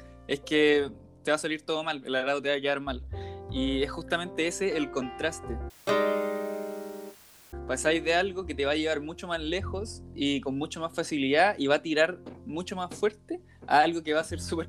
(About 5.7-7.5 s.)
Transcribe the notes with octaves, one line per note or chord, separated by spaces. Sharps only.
G3 G#3 D#4